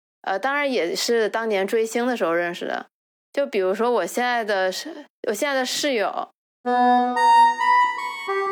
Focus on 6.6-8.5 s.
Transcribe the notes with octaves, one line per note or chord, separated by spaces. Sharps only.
B3
A#5
B5
C#6
G4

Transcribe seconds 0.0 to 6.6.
呃，当然也是当年追星的时候认识的。就比如说我现在的室，我现在的室友，